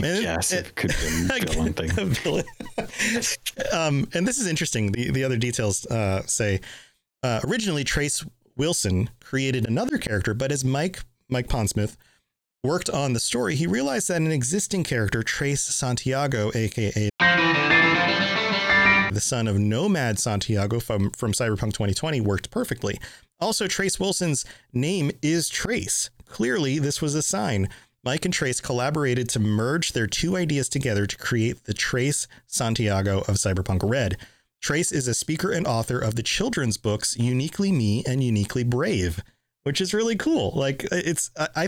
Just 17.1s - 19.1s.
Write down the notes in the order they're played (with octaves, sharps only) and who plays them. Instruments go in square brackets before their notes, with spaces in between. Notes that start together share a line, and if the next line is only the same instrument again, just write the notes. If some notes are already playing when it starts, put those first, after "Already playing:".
[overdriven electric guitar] F3 [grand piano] G6 A#6
[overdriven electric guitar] E3
D3
[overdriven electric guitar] E3 [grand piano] A6 C7
[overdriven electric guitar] E3
F3
G3
G3
A3
G3
[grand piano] A6 C7
A#6 D7